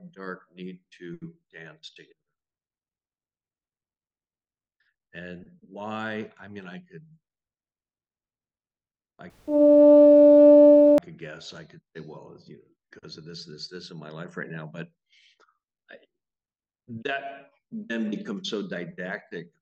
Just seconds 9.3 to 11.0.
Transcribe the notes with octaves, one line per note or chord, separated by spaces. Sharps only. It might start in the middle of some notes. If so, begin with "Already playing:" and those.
D4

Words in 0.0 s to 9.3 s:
and dark need to dance together. And why? I mean, I could, I